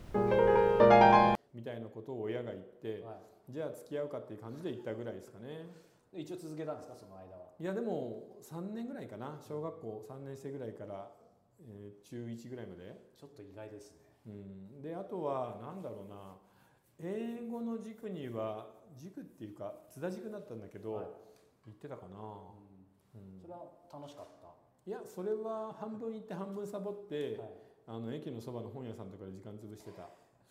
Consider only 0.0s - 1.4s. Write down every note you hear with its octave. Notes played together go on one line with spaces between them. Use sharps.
A#2 G3 G#4
C5
A#4
G#4
A#4
A#2 G#3 A#4 D5
F5 G#5
G5 A#5
G#5 C6